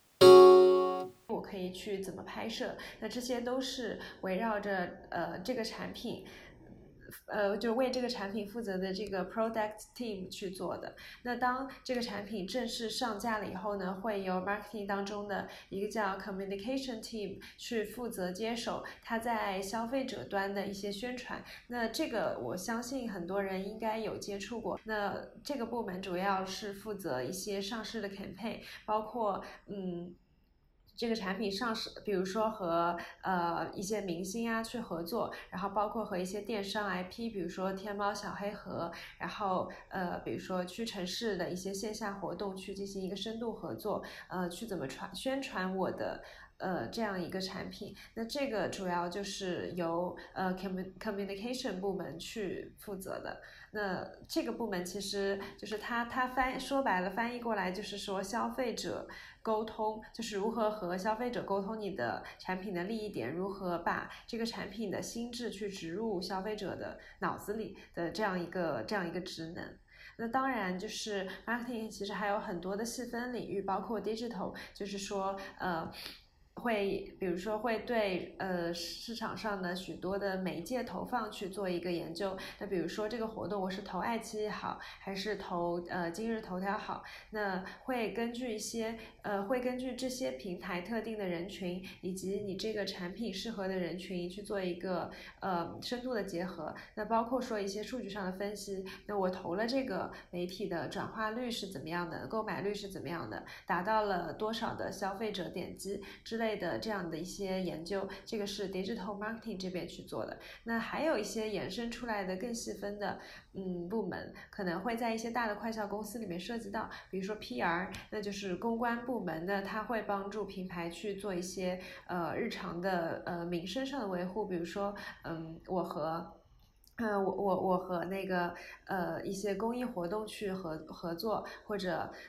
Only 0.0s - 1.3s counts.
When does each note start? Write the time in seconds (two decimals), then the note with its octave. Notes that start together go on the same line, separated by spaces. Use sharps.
0.21 F#3 C#4 F#4 G#4